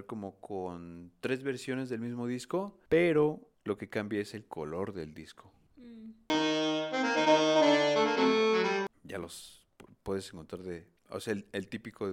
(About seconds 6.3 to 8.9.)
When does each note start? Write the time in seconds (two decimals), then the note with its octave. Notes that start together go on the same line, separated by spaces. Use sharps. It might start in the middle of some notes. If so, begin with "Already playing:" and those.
Already playing: D#3 D#4
6.93 C4
7.04 A#3
7.15 D#3 D#4
7.26 D#3 D#4
7.56 D#4
7.61 D3 D4
7.96 A3
8.06 A#3
8.17 C3 F#3 A3
8.53 F#3
8.63 G3